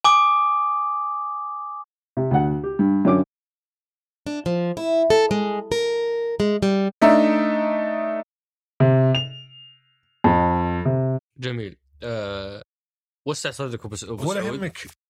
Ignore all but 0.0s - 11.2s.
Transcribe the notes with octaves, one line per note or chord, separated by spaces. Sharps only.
G#5 D6 D#6
C3
D2 F#5
G4
G2
F#2 D3 C#4 D6
D4
F3
E4
A4
G#3
A#4
G#3
G3
A3 D4 D#4 E5
C3
F7
F2
C3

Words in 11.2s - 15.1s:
جميل. أه وسع صدرك أبو ولا يهمك.